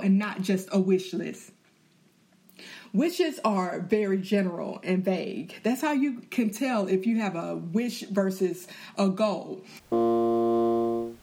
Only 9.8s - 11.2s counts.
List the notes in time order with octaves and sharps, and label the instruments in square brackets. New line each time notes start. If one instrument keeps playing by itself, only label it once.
[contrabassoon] A#2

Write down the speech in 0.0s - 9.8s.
and not just a wish list. Wishes are very general and vague. That's how you can tell if you have a wish versus a goal.